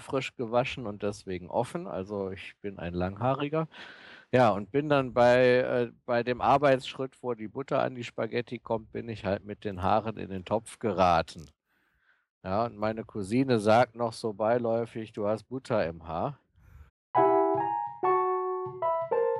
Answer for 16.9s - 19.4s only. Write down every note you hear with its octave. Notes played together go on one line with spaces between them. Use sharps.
E4 G4 E5 F#5 G#5 B5
G#5 A#5
F#4 F#5 A5 C#6
E5 B5
A#4 C5 A5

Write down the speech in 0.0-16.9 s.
frisch gewaschen und deswegen offen. Also ich bin ein Langhaariger. Ja, und bin dann bei, äh, bei dem Arbeitsschritt, wo die Butter an die Spaghetti kommt, bin ich halt mit den Haaren in den Topf geraten. Ja, und meine Cousine sagt noch so beiläufig, du hast Butter im Haar,